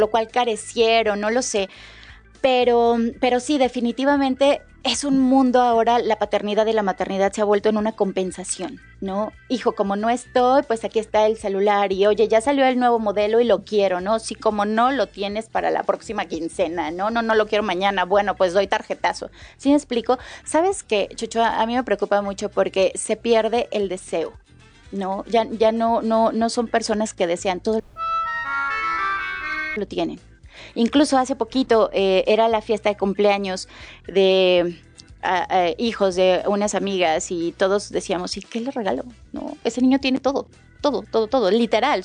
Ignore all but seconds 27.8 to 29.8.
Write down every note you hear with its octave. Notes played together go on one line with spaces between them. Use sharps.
E5
A#5
C#4
A4
E4
G4
F#4
D#4